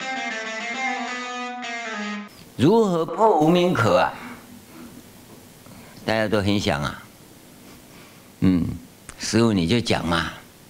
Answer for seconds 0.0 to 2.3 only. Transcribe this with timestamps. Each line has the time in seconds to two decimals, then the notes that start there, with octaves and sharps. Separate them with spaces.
0.01 C4
0.16 A#3
0.31 A3
0.46 A3
0.60 A#3
0.74 C4
0.86 B3
0.96 A#3
1.08 B3
1.64 A#3
1.85 A3
1.93 G#3